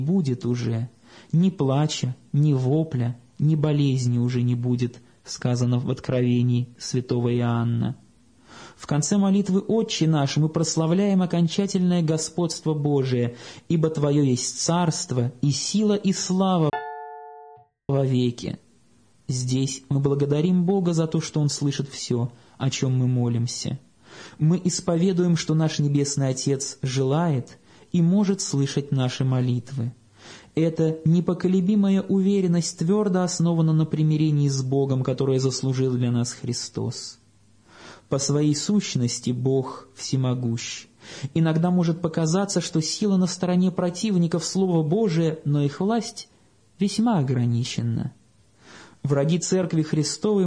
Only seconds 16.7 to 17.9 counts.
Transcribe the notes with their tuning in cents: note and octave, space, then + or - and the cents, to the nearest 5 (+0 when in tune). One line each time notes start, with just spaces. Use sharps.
A4 +0 F#5 -45 A5 -15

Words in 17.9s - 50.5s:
во веки. Здесь мы благодарим Бога за то, что Он слышит все, о чем мы молимся. Мы исповедуем, что наш Небесный Отец желает и может слышать наши молитвы. Эта непоколебимая уверенность твердо основана на примирении с Богом, которое заслужил для нас Христос. По своей сущности Бог всемогущ. Иногда может показаться, что сила на стороне противников Слова Божия, но их власть весьма ограничена. Враги Церкви Христовой